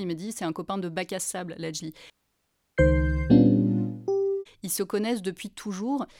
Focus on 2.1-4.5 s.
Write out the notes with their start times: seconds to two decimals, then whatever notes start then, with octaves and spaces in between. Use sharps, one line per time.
2.78 C#2 D#3 C5 G6 C7
3.30 A#2 G3 B3 C#4 D4 F4
4.08 G4